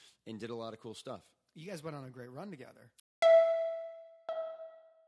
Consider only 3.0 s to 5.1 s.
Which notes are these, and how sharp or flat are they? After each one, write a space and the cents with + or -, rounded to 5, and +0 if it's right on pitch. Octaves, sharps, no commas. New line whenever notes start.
E5 +0
E5 -30